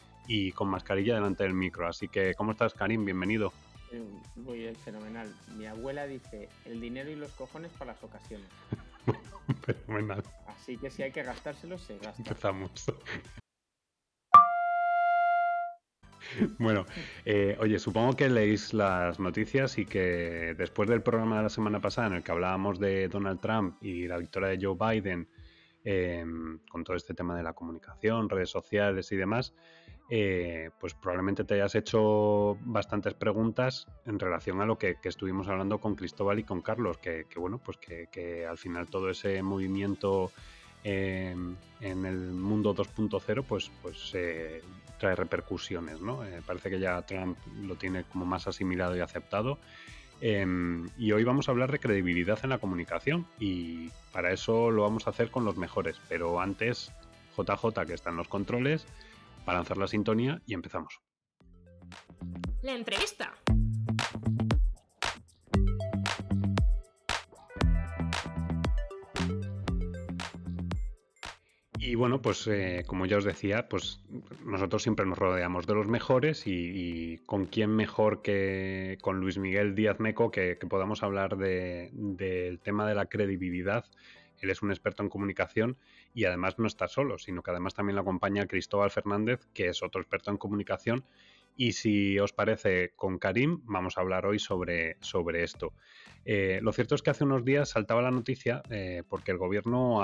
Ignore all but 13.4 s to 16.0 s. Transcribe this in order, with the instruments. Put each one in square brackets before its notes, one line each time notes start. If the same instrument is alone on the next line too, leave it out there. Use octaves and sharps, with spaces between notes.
[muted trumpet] F5 [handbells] D6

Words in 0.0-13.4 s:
y con mascarilla delante del micro. Así que, ¿cómo estás, Karim? Bienvenido. Eh, muy bien, fenomenal. Mi abuela dice, el dinero y los cojones para las ocasiones. Fenomenal. Así que si hay que gastárselos, se gasta. Empezamos.